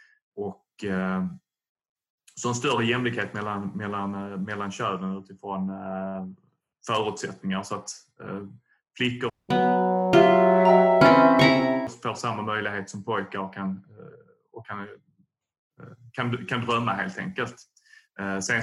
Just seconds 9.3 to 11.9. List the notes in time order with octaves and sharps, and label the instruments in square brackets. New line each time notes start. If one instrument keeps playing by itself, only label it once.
[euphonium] F#3 [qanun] B3
[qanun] F4 [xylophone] G4 [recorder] E5
[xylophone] D#5 G5 A#5 [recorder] E5
[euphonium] E3 [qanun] C4 C#4 [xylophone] B5 A6
[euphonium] C3 [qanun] E4 A#5 C#6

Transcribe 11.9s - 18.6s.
får samma möjlighet som pojkar och kan, eh, och kan, eh, kan, kan drömma helt enkelt. Eh, sen